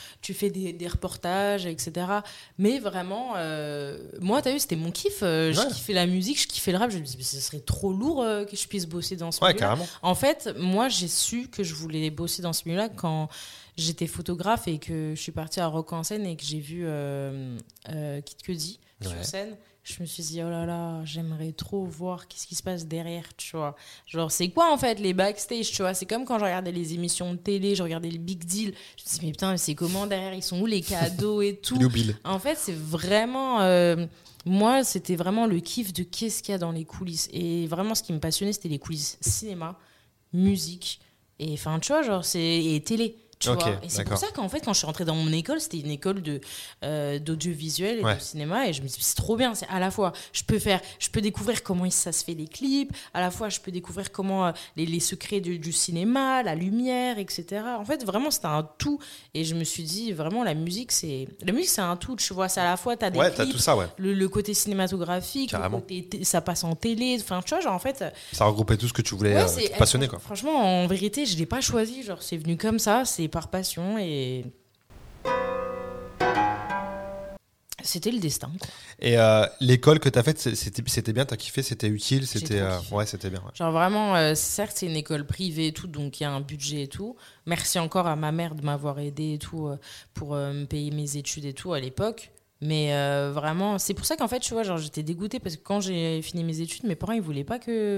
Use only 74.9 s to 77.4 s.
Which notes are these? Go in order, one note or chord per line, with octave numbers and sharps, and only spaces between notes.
F#2 B3 C5
F#2 A#2 E3 G3 B3 F#4
G#2 G#5
G3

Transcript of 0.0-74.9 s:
tu fais des, des reportages, etc. Mais vraiment, euh, moi, t'as vu, c'était mon kiff. Euh, Je kiffais la musique, je kiffais le rap. Je me dis, mais ce serait trop lourd que je puisse bosser dans ce Ouais, milieu-là. carrément. En fait, moi, j'ai su que je voulais bosser dans ce milieu-là quand j'étais photographe et que je suis partie à Rock en scène et que j'ai vu Kid Cudi Ouais. sur scène, je me suis dit, oh là là, j'aimerais trop voir qu'est-ce qui se passe derrière, tu vois. Genre, c'est quoi en fait les backstage, tu vois? C'est comme quand je regardais les émissions de télé, je regardais les big deals. Je me dis, mais putain, c'est comment derrière? Ils sont où les cadeaux et tout? En fait, c'est vraiment. euh, moi, c'était vraiment le kiff de qu'est-ce qu'il y a dans les coulisses. Et vraiment, ce qui me passionnait, c'était les coulisses cinéma, musique, et enfin, tu vois, genre, c'est. et télé. Tu Ok, vois. Et c'est pour ça qu'en fait, quand je suis rentrée dans mon école, c'était une école de euh, d'audiovisuel et Ouais. de cinéma. Et je me dis, c'est trop bien. C'est à la fois, je peux faire, je peux découvrir comment ça se fait les clips. À la fois, je peux découvrir comment euh, les, les secrets du, du cinéma, la lumière, etc. En fait, vraiment, c'était un tout. Et je me suis dit, vraiment, la musique, c'est la musique, c'est un tout. Tu vois, c'est à la fois, t'as des Ouais, t'as clips, tout ça, ouais. le, le côté cinématographique, le côté ça passe en télé. Enfin, tu vois, genre en fait. Ça regroupait tout ce que tu voulais euh, eh, quoi. Franchement, en vérité, je l'ai pas choisi. Genre, c'est venu comme ça, c'est par passion et